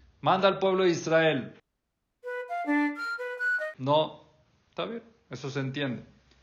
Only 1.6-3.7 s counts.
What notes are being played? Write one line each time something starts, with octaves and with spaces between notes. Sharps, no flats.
B4
F5
D4
F6
B4
F#6
D#5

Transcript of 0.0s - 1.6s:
manda al pueblo de Israel.